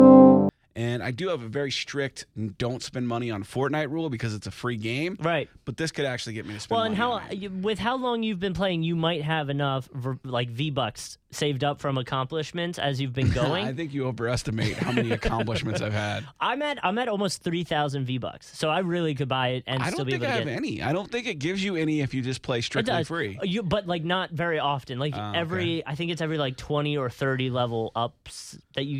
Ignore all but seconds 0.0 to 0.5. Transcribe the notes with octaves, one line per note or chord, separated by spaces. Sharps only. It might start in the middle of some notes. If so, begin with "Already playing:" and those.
Already playing: G2 D3 G3 C4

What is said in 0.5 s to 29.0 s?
And I do have a very strict don't spend money on Fortnite rule because it's a free game. Right. But this could actually get me to spend Well, and money how on it. you- with how long you've been playing, you might have enough like V bucks saved up from accomplishments as you've been going. I think you overestimate how many accomplishments I've had. I'm at I'm at almost three thousand V bucks, so I really could buy it and I still don't be think able I to have get. any. I don't think it gives you any if you just play strictly free. You, but like not very often. Like Oh, every, I think it's every like twenty or thirty level ups that you